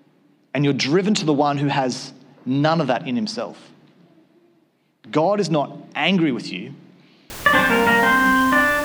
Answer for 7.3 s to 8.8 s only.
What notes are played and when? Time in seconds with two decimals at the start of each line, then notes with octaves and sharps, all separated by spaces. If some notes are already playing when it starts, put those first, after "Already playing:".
7.46 D5
7.53 G3 C4 D4 C5
7.70 A#3 A#4
7.87 A#3 A#4
8.03 C4 C5
8.52 D4 D5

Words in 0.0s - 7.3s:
And you're driven to the one who has none of that in himself. God is not angry with you.